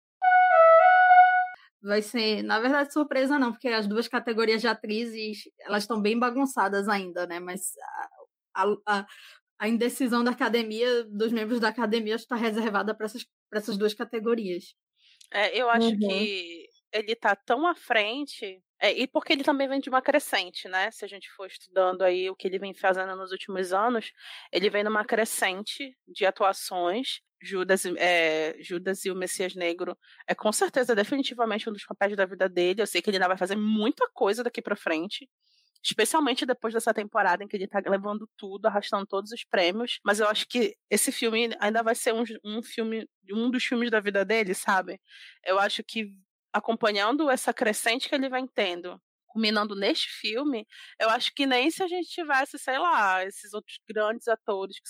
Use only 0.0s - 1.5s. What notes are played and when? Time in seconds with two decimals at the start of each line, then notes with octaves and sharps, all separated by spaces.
0.22 F#5
0.52 E5
0.80 F#5
1.09 F#5